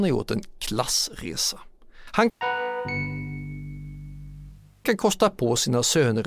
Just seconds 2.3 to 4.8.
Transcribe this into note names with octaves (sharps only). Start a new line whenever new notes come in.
B4 F#5 A#5
G1 C#7